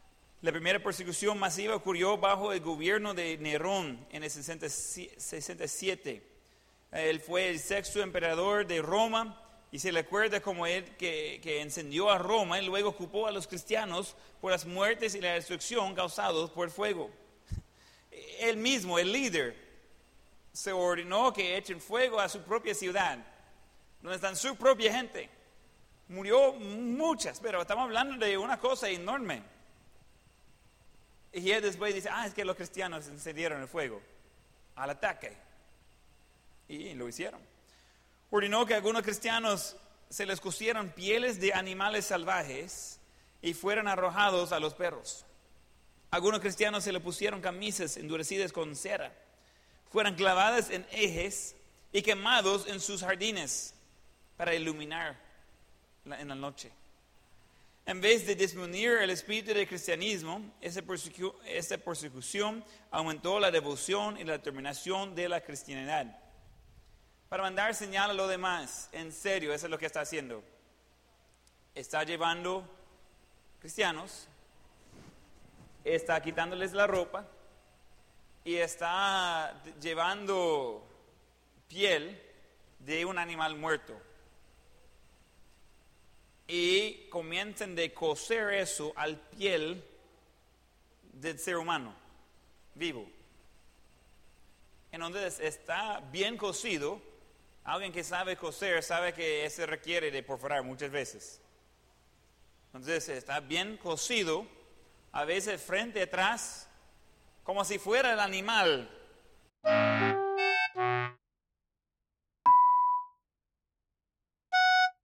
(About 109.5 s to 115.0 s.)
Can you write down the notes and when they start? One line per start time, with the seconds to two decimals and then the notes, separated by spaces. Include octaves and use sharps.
109.66 A2 A3 C#4 D#5
110.01 G4
110.37 F#5 A5 G6
110.77 B2 F#4
112.46 B5
114.53 F#5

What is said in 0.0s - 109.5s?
La primera persecución masiva ocurrió bajo el gobierno de Nerón en el 67. Él fue el sexto emperador de Roma y se le acuerda como él que, que, encendió a Roma y luego ocupó a los cristianos por las muertes y la destrucción causados por el fuego. Él mismo, el líder, se ordenó que echen fuego a su propia ciudad, donde están su propia gente. Murió muchas, pero estamos hablando de una cosa enorme. Y él después dice, ah, es que los cristianos encendieron el fuego al ataque. Y lo hicieron. Ordenó que algunos cristianos se les cosieran pieles de animales salvajes y fueran arrojados a los perros. Algunos cristianos se le pusieron camisas endurecidas con cera, fueran clavadas en ejes y quemados en sus jardines para iluminar en la noche. En vez de disminuir el espíritu del cristianismo, esta persecución aumentó la devoción y la determinación de la cristianidad. Para mandar señal a lo demás, en serio, eso es lo que está haciendo. Está llevando cristianos, está quitándoles la ropa y está llevando piel de un animal muerto comiencen de coser eso al piel del ser humano vivo. Entonces está bien cosido. Alguien que sabe coser sabe que se requiere de perforar muchas veces. Entonces está bien cosido, a veces frente atrás, como si fuera el animal,